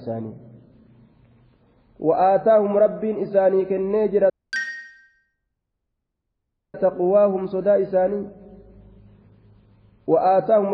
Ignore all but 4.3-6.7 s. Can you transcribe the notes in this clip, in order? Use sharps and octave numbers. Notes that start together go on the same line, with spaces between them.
G6 A#6